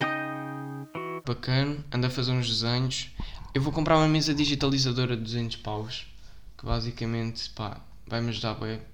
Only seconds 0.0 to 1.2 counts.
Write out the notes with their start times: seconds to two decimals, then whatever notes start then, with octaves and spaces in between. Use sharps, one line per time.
0.01 C#3 D#4 D#5 G5 D#6
0.95 E3 F#4